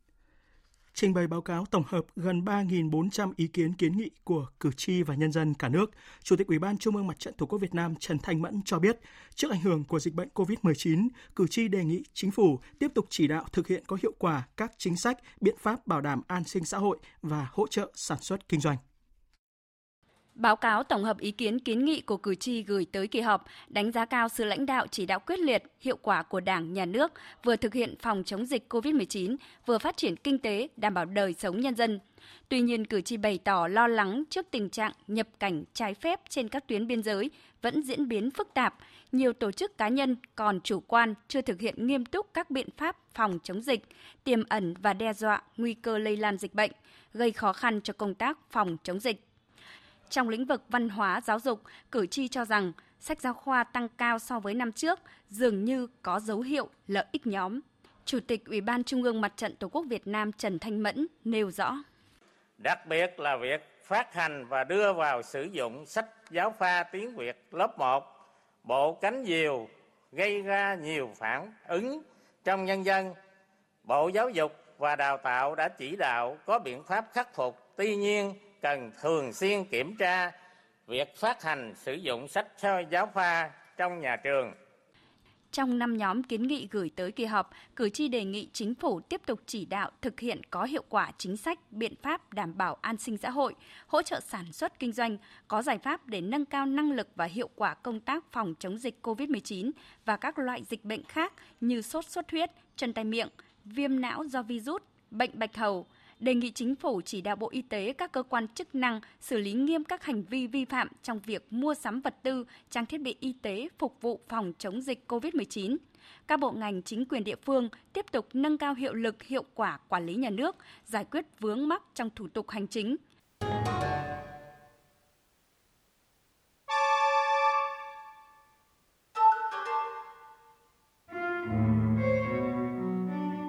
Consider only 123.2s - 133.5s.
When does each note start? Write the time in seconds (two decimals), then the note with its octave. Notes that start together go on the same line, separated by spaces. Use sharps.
123.41 F#1 G#2 B2 G#4
123.53 E1 A2 G#3
123.65 F#1 D#3 F4 F#4
123.81 D3
126.68 C#5 A5 D6
129.15 A4 A#4 E5 A5
129.32 F#6
129.51 G4 G#4 C#5 D#5
129.65 A#4 A5 C6
131.10 F4
131.48 D#2 A2
131.97 C5 C#5
132.29 B2
132.76 F#3
133.10 D4